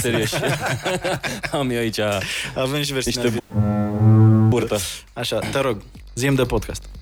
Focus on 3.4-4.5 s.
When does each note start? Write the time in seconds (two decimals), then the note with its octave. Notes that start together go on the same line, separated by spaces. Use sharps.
3.53 G#2
3.97 A2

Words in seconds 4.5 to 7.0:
burtă. Așa, te rog, zim de podcast.